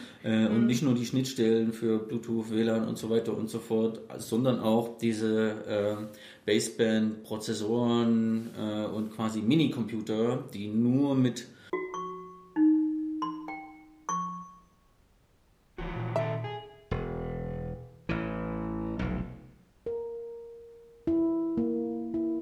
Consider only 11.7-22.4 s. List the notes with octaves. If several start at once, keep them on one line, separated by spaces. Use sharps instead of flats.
F#4
C#6
D#4
C6
G5
C#6
D1 E3 F3 F#4
A#2
D#3 A4 E5
G#4
E1
A1 E3
F1 B1
A#4
E4
A#3
E4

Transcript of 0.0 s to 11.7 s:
äh, und mhm. nicht nur die Schnittstellen für Bluetooth, WLAN und so weiter und so fort, sondern auch diese äh, Baseband-Prozessoren äh, und quasi Minicomputer, die nur mit